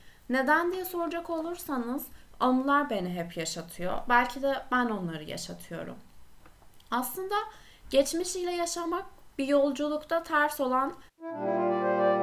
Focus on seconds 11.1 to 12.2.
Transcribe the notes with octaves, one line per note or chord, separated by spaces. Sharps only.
E4
A#2 G3 D4
E4
F4
D5
C5
D5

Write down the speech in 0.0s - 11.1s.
Neden diye soracak olursanız anılar beni hep yaşatıyor. Belki de ben onları yaşatıyorum. Aslında geçmişiyle yaşamak bir yolculukta ters olan